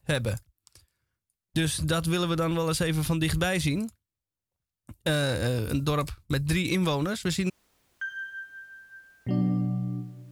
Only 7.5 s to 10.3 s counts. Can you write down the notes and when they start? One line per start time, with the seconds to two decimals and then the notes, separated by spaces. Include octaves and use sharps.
8.01 G6
9.26 B2 F#3 D4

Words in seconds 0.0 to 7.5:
hebben. Dus dat willen we dan wel eens even van dichtbij zien. Een dorp met drie inwoners. We zien